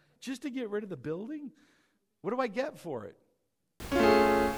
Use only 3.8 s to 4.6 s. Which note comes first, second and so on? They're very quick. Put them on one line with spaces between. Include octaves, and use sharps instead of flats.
C#4 F4 A3 G#4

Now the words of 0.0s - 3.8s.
just to get rid of the building? What do I get for it?